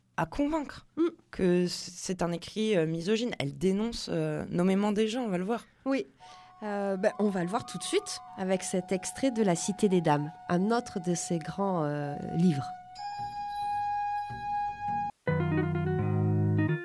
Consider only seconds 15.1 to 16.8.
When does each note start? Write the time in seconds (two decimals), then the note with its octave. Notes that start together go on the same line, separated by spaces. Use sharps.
15.27 F#2 D#3 B4
15.40 F4
15.52 D#4
15.57 F#4
15.63 F4
15.75 F4
15.86 F#4
15.99 G#2 D#3
16.58 D#4
16.68 D#3 F4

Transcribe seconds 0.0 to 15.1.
à convaincre Mm. que c'est un écrit euh, misogyne. Elle dénonce euh, nommément des gens, on va le voir. Oui. Euh, ben, on va le voir tout de suite avec cet extrait de La Cité des Dames, un autre de ses grands euh, livres.